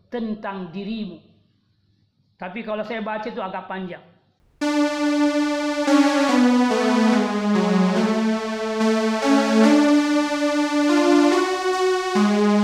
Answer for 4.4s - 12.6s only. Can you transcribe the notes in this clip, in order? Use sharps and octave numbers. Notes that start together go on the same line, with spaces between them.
D4
C#4
B3
A3
G#3
F#3
A3
A3
C#4
D4
F4
F#4
F#4
G#3